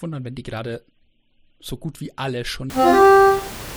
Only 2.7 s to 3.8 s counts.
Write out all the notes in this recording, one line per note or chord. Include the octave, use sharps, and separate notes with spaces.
C4
F4
G4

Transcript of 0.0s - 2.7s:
wundern, wenn die gerade so gut wie alle schon